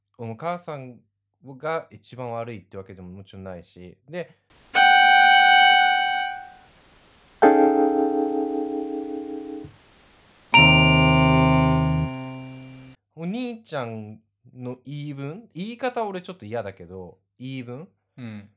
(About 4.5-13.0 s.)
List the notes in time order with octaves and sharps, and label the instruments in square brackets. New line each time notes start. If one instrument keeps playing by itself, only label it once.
[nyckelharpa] F#5 G5
[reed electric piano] C#4 D#4 G#4 A4 F5 G5
[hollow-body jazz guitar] D#2 A#5 [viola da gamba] C3 [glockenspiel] D7 F7